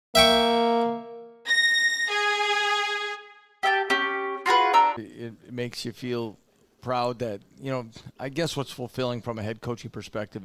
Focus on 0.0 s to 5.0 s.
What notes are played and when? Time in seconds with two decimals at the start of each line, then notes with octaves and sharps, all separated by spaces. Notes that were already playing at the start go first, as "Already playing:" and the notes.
0.15 A#3 E5 G5 C#6
1.48 A#6
2.10 G#4
3.63 G4 E5 G5 A5
3.90 C#4 G4
4.46 F4 F#4 G#4 B4
4.73 D4 F#4 A#5 E6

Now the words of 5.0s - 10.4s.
it makes you feel proud that you know i guess what's fulfilling from a head coaching perspective